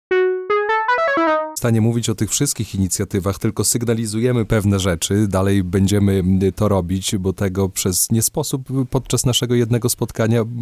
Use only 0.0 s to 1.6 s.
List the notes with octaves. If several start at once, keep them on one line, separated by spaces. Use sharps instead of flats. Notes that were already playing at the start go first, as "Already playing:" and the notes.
F#4
G#4
A4
B4
E5
C#5
E4
D#4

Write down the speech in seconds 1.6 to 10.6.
stanie mówić o tych wszystkich inicjatywach, tylko sygnalizujemy pewne rzeczy. Dalej będziemy to robić, bo tego przez nie sposób podczas naszego jednego spotkania